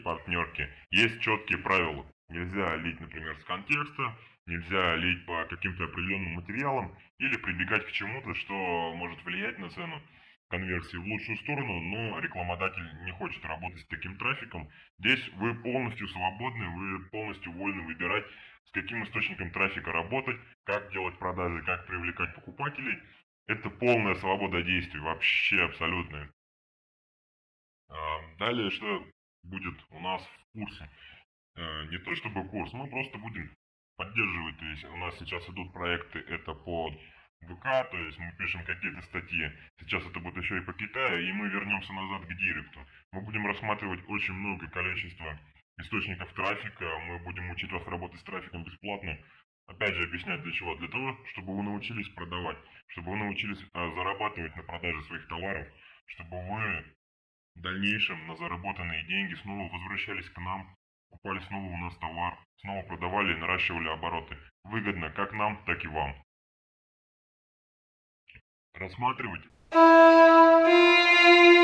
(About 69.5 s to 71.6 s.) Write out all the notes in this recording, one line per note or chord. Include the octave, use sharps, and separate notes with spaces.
E4
F4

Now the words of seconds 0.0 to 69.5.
партнерки, есть четкие правила. Нельзя лить, например, с контекста, нельзя лить по каким-то определенным материалам или прибегать к чему-то, что может влиять на цену конверсии в лучшую сторону, но рекламодатель не хочет работать с таким трафиком. Здесь вы полностью свободны, вы полностью вольны выбирать, с каким источником трафика работать, как делать продажи, как привлекать покупателей. Это полная свобода действий, вообще абсолютная. А, далее, что будет у нас в курсе? А, не то чтобы курс, мы просто будем поддерживать. То есть у нас сейчас идут проекты, это по ВК, то есть мы пишем какие-то статьи. Сейчас это будет еще и по Китаю, и мы вернемся назад к Директу. Мы будем рассматривать очень много количества источников трафика, мы будем учить вас работать с трафиком бесплатно. Опять же, объяснять для чего? Для того, чтобы вы научились продавать, чтобы вы научились а, зарабатывать на продаже своих товаров, чтобы вы в дальнейшем на заработанные деньги снова возвращались к нам, покупали снова у нас товар, снова продавали и наращивали обороты. Выгодно как нам, так и вам. Рассматривать